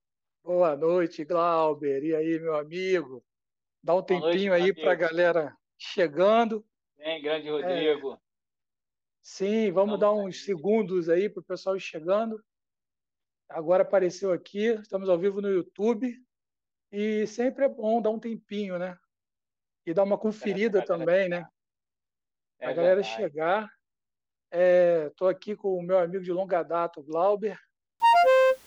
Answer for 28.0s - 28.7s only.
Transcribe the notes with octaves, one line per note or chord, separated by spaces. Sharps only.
A#5
F5
C5